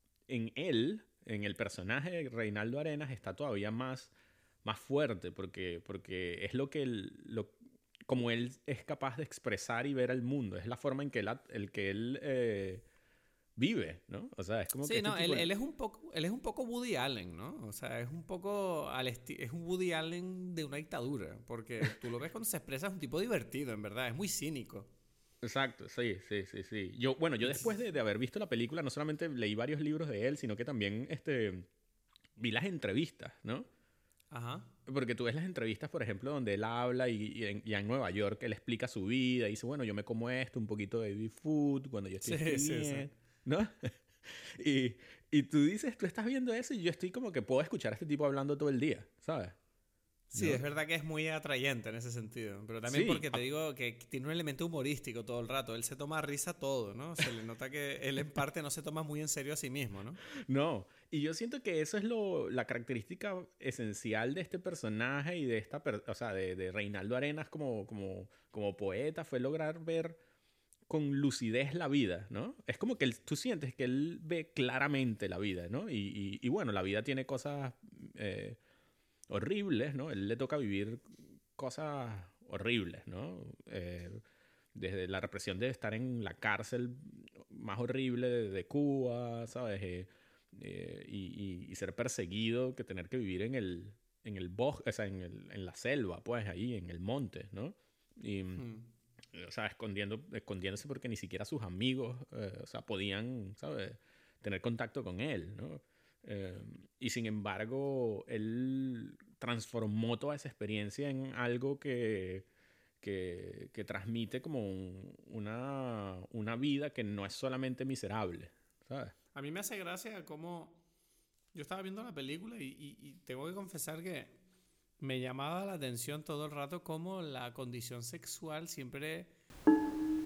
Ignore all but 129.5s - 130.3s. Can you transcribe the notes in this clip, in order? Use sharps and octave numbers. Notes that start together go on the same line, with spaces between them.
D#4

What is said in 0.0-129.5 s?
en él, en el personaje de Reinaldo Arenas, está todavía más, más fuerte, porque, porque es lo que lo, como él es capaz de expresar y ver al mundo, es la forma en que él, el que él eh, vive, ¿no? O sea, es como sí, no, él, él, es un poco, él es un poco Woody Allen, ¿no? O sea, es un poco al es un Woody Allen de una dictadura, porque tú lo ves cuando se expresa es un tipo divertido, en verdad, es muy cínico. Exacto, sí, sí, sí, sí. Yo, bueno, yo después de, haber visto la película, no solamente leí varios libros de él, sino que también este, vi las entrevistas, ¿no? Ajá. Porque tú ves las entrevistas, por ejemplo, donde él habla y, en, Nueva York él explica su vida y dice, bueno, yo me como esto, un poquito de baby food cuando yo estoy sí, sí, sí. ¿no? y, y tú dices, tú estás viendo eso y yo estoy como que puedo escuchar a este tipo hablando todo el día, ¿sabes? Sí, es verdad que es muy atrayente en ese sentido. Pero también porque te digo que tiene un elemento humorístico todo el rato. Él se toma risa todo, ¿no? Se le nota que él en parte no se toma muy en serio a sí mismo, ¿no? No. Y yo siento que eso es lo, la característica esencial de este personaje y de esta, o sea, de, de, Reinaldo Arenas como, como, como poeta, fue lograr ver con lucidez la vida, ¿no? Es como que tú sientes que él ve claramente la vida, ¿no? Y, y, bueno, la vida tiene cosas... Eh, horribles, ¿no? Él le toca vivir cosas horribles, ¿no? Eh, desde la represión de estar en la cárcel más horrible de, Cuba, ¿sabes? Eh, eh, y, ser perseguido que tener que vivir en el, en el bosque, o sea, en, el, en, la selva, pues ahí, en el monte, ¿no? Y, hmm. o sea, escondiendo, escondiéndose porque ni siquiera sus amigos, o sea, podían, ¿sabes? Tener contacto con él, ¿no? Eh, y sin embargo, él transformó toda esa experiencia en algo que, que, que transmite como una, una, vida que no es solamente miserable, ¿sabes? A mí me hace gracia cómo yo estaba viendo la película y, y, tengo que confesar que me llamaba la atención todo el rato cómo la condición sexual siempre